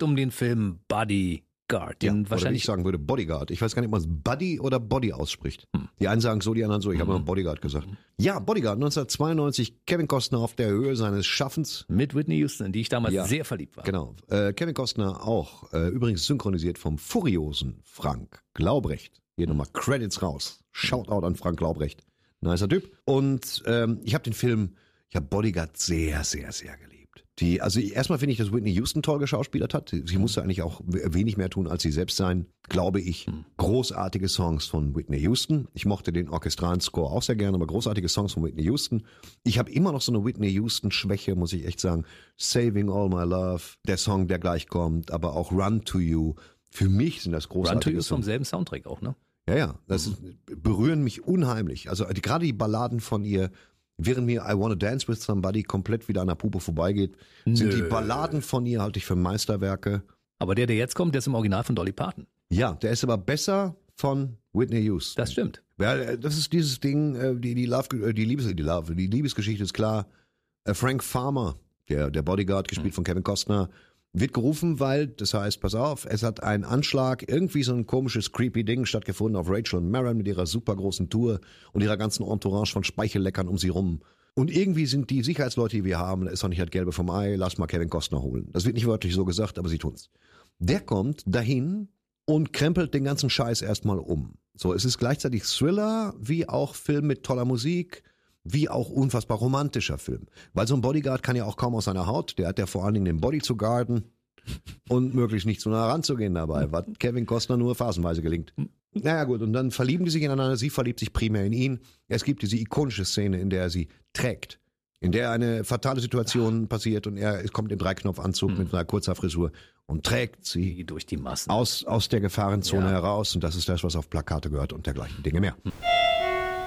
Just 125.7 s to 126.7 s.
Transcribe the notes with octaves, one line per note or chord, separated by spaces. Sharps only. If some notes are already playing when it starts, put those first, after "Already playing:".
E5 F5
F#4